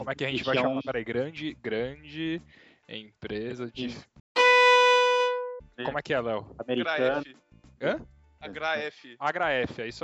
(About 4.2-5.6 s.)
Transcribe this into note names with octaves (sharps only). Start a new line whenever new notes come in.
B4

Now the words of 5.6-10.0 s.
Como é que é, Léo? americano. Graf. Hã? A Graf. Agraf, é isso